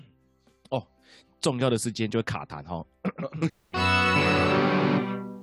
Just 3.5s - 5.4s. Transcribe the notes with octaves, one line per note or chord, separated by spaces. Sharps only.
F#2 B3 F#4 E6
D3 F#3
B2 G3